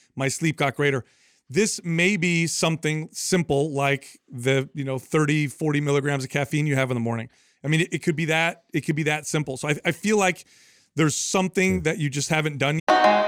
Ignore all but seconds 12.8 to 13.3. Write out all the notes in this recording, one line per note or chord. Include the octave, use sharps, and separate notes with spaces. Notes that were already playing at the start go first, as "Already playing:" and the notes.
D#4 F#4
G#3